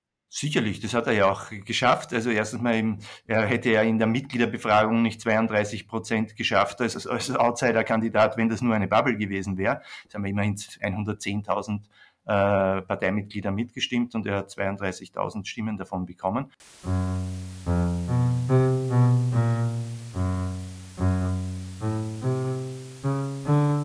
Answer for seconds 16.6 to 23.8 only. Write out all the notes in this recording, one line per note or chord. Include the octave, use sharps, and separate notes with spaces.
F#2
F2
B2
C3
B2
A#2
F#2
F#2
A2
C3
C#3
D3